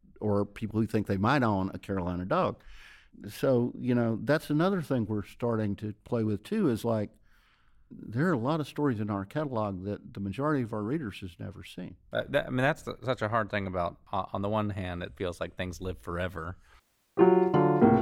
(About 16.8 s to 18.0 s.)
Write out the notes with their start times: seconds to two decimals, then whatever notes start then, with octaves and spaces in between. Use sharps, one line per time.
17.17 F#3 F4 G4
17.54 D3 F#3 F4
17.81 C#2 A2 C3 A#3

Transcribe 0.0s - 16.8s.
or people who think they might own a Carolina dog. So, you know, that's another thing we're starting to play with too is like there are a lot of stories in our catalog that the majority of our readers has never seen. Uh, that, I mean, that's the, such a hard thing about. Uh, on the one hand, it feels like things live forever